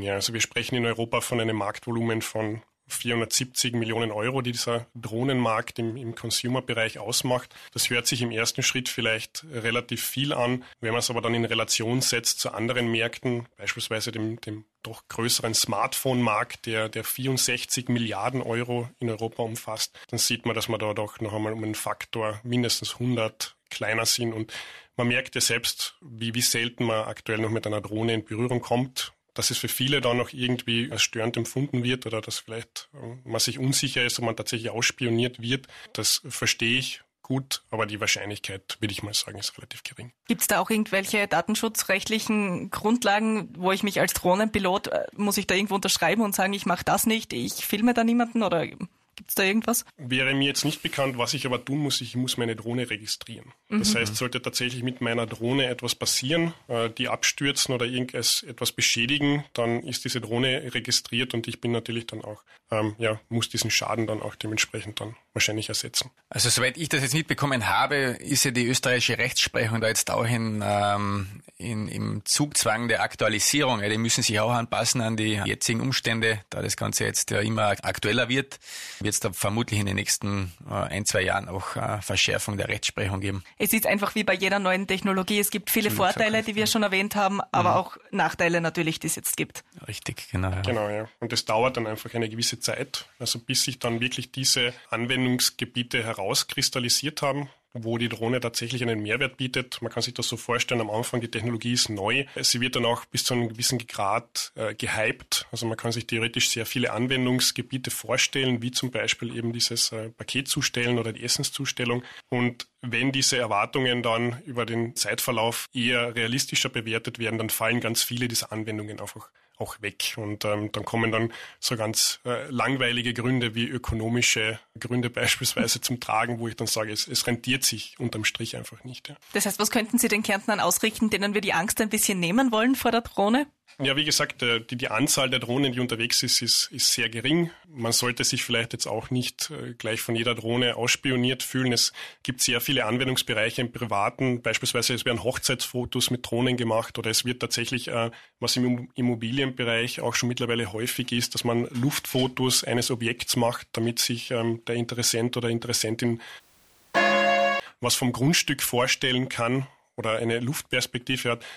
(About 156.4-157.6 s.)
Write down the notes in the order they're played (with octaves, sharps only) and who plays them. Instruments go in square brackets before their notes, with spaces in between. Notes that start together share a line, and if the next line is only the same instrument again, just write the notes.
[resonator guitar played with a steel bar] G#3 F4 F5 [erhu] C#5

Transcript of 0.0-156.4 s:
Ja. Also wir sprechen in Europa von einem Marktvolumen von 470 Millionen Euro, die dieser Drohnenmarkt im, im Consumer-Bereich ausmacht. Das hört sich im ersten Schritt vielleicht relativ viel an. Wenn man es aber dann in Relation setzt zu anderen Märkten, beispielsweise dem, dem doch größeren Smartphone-Markt, der, der 64 Milliarden Euro in Europa umfasst, dann sieht man, dass man da doch noch einmal um einen Faktor mindestens 100 kleiner sind und man merkt ja selbst, wie, wie selten man aktuell noch mit einer Drohne in Berührung kommt dass es für viele dann noch irgendwie als störend empfunden wird oder dass vielleicht äh, man sich unsicher ist, ob man tatsächlich ausspioniert wird, das verstehe ich gut, aber die Wahrscheinlichkeit, würde ich mal sagen, ist relativ gering. Gibt es da auch irgendwelche datenschutzrechtlichen Grundlagen, wo ich mich als Drohnenpilot, äh, muss ich da irgendwo unterschreiben und sagen, ich mache das nicht, ich filme da niemanden oder Gibt's da irgendwas? Wäre mir jetzt nicht bekannt, was ich aber tun muss, ich muss meine Drohne registrieren. Mhm. Das heißt, sollte tatsächlich mit meiner Drohne etwas passieren, äh, die abstürzen oder irgendwas etwas beschädigen, dann ist diese Drohne registriert und ich bin natürlich dann auch, ähm, ja, muss diesen Schaden dann auch dementsprechend dann wahrscheinlich ersetzen. Also soweit ich das jetzt mitbekommen habe, ist ja die österreichische Rechtsprechung da jetzt auch in, ähm, in, im Zugzwang der Aktualisierung. Ja, die müssen sich auch anpassen an die jetzigen Umstände, da das Ganze jetzt ja immer aktueller wird. wird es da vermutlich in den nächsten äh, ein, zwei Jahren auch äh, Verschärfung der Rechtsprechung geben. Es ist einfach wie bei jeder neuen Technologie. Es gibt viele Absolut Vorteile, die wir schon erwähnt haben, aber mhm. auch Nachteile natürlich, die es jetzt gibt. Richtig, genau. Ja. Genau, ja. Und es dauert dann einfach eine gewisse Zeit, also bis sich dann wirklich diese Anwendungsgebiete herauskristallisiert haben wo die Drohne tatsächlich einen Mehrwert bietet. Man kann sich das so vorstellen, am Anfang die Technologie ist neu. Sie wird dann auch bis zu einem gewissen Grad äh, gehypt. Also man kann sich theoretisch sehr viele Anwendungsgebiete vorstellen, wie zum Beispiel eben dieses äh, Paketzustellen oder die Essenszustellung. Und wenn diese Erwartungen dann über den Zeitverlauf eher realistischer bewertet werden, dann fallen ganz viele dieser Anwendungen einfach auch weg. Und ähm, dann kommen dann so ganz äh, langweilige Gründe wie ökonomische Gründe beispielsweise zum Tragen, wo ich dann sage, es, es rentiert sich unterm Strich einfach nicht. Ja. Das heißt, was könnten Sie den Kärntnern ausrichten, denen wir die Angst ein bisschen nehmen wollen vor der Drohne? Ja, wie gesagt, äh, die, die Anzahl der Drohnen, die unterwegs ist, ist, ist sehr gering. Man sollte sich vielleicht jetzt auch nicht äh, gleich von jeder Drohne ausspioniert fühlen. Es gibt sehr viele Anwendungsbereiche im Privaten. Beispielsweise es werden Hochzeitsfotos mit Drohnen gemacht oder es wird tatsächlich, äh, was im Immobilienbereich auch schon mittlerweile häufig ist, dass man Luftfotos eines Objekts macht, damit sich ähm, der Interessent oder Interessentin